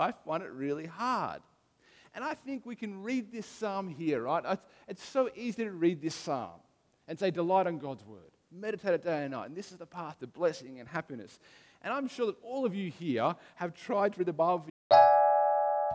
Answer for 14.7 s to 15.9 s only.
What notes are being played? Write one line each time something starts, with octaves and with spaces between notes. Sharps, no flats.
D5 E5 F#5 G#5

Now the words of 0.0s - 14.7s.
I find it really hard. And I think we can read this psalm here, right? It's so easy to read this psalm and say, Delight on God's word. Meditate it day and night. And this is the path to blessing and happiness. And I'm sure that all of you here have tried to read the Bible for